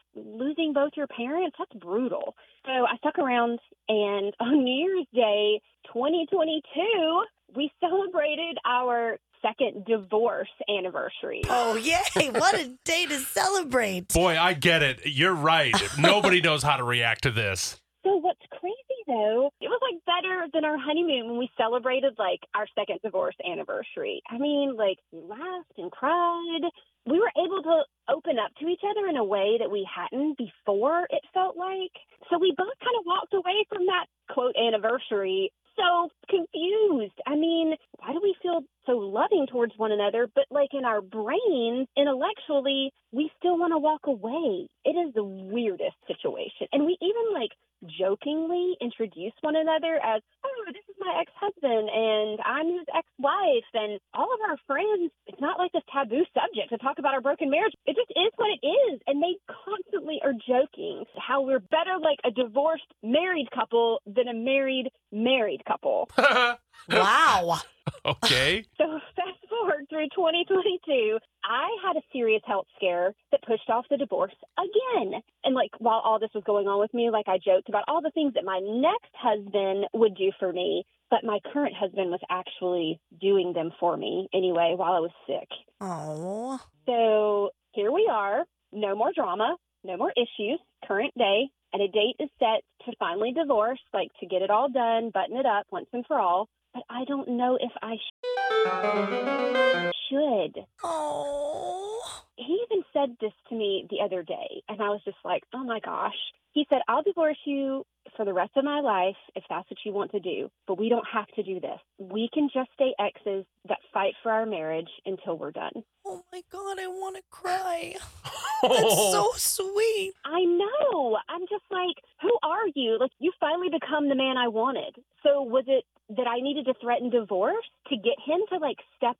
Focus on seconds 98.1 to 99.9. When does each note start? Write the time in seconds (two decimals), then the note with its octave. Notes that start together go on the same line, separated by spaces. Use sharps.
98.23 B4
98.37 G5
98.50 A4
98.65 F#3
98.83 G#3
98.95 G3
99.11 B3
99.26 C#4
99.38 B3
99.54 C5
99.73 F3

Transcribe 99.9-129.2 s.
should. Oh. He even said this to me the other day, and I was just like, oh my gosh. He said, I'll divorce you for the rest of my life if that's what you want to do, but we don't have to do this. We can just stay exes that fight for our marriage until we're done. Oh my God, I want to cry. That's so sweet. I know. I'm just like, who are you? Like, you finally become the man I wanted. So was it that I needed to threaten divorce to get him to like step